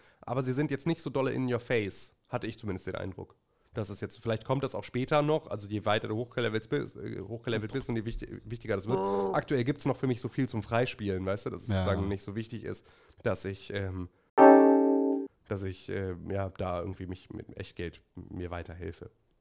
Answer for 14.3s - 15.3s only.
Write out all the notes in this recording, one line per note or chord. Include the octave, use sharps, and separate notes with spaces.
C#4 D#4 G4 A4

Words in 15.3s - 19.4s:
dass ich äh, ja, da irgendwie mich mit Echtgeld mir weiterhelfe.